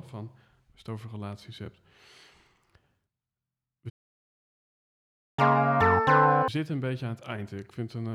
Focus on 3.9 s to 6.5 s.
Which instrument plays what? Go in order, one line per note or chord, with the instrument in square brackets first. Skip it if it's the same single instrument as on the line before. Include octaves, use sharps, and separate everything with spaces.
[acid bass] C#3 [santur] G#3 A#3 A#5
[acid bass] F#2 [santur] A4
[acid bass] D3 [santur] C4 B4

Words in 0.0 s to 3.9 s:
van als je het over relaties hebt. We